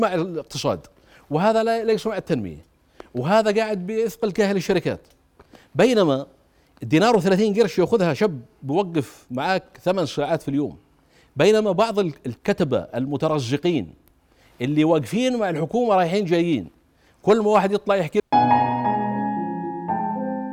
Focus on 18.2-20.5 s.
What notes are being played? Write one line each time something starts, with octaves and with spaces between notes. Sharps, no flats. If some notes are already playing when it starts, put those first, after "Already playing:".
B2 F#5 G#5
G#5 A#5
B2
G#3 G#5 A#5
C#4
F3
F3
G#3 G5 A5
C4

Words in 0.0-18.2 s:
مع الاقتصاد. وهذا ليس مع التنمية. وهذا قاعد بيثقل كاهل الشركات. بينما الدينار و30 قرش ياخذها شاب بوقف معك ثمان ساعات في اليوم. بينما بعض الكتبة المترزقين اللي واقفين مع الحكومة رايحين جايين كل ما واحد يطلع يحكي